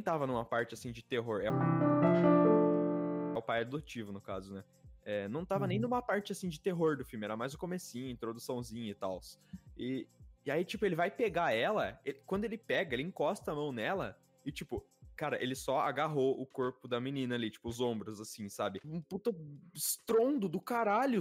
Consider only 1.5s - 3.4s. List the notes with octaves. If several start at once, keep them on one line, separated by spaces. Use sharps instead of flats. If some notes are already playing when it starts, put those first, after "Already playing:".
Already playing: C3 E3 D4
E3
D4
F3 E5
D4
A3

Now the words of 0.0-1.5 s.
tava numa parte assim de terror. É